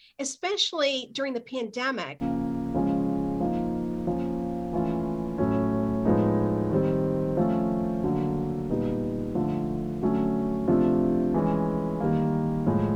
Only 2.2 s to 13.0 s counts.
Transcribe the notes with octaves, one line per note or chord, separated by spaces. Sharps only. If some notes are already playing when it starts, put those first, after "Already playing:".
Already playing: C#3 F3 A#3
C#3 F3 G#3 C#4
F3 A#3 D#4
F3 A#3 C#4
E3 A3 C#4 F4
A2 F#3 A3 C#4
A2 F3 G#3 B3 D#4
D#3 G3 C4
F3 A3 C#4
D3 F#3 A#3
A#2 G3 B3 D#4
D3 F3 A3
D3 F#3 A3 C#4
C3 F3 A3 D4 F4
E3 G#3 C#4
D#3 G3 A#3
A2 F3 G#3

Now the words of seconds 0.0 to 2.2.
especially during the pandemic.